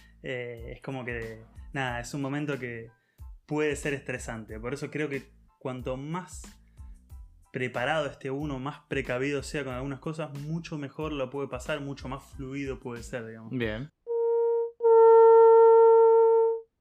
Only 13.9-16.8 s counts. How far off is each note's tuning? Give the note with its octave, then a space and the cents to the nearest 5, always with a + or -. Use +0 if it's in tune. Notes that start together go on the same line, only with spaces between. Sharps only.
A#4 -5
A#4 -45